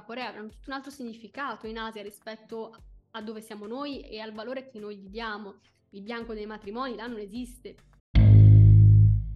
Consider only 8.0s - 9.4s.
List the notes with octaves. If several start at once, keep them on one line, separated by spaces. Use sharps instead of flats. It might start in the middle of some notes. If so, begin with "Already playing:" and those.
G#1